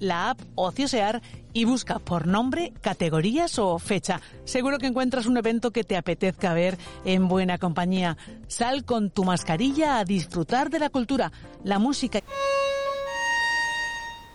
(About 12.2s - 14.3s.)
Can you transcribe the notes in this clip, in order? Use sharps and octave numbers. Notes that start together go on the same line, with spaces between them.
C#5
A#5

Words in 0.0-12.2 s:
la app Ociosear y busca por nombre, categorías o fecha. Seguro que encuentras un evento que te apetezca ver en buena compañía. Sal con tu mascarilla a disfrutar de la cultura. La música